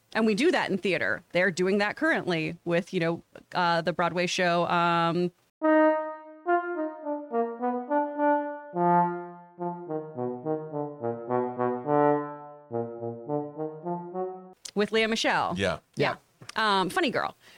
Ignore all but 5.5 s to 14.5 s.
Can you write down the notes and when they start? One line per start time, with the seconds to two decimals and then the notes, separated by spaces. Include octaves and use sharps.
5.62 D#4
6.47 F4
6.76 D#4
7.04 D4
7.32 A#3
7.60 B3
7.90 D4
8.17 D4
8.75 F3
9.59 F3
9.88 D#3
10.17 B2
10.45 D#3
10.72 D3
11.01 A#2
11.29 B2
11.58 B2
11.86 D3
12.71 A#2
13.00 A#2
13.28 D3
13.56 D#3
13.84 F3
14.14 F#3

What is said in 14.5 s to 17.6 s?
with Lea Michele. Yeah. Yeah. Um, Funny Girl.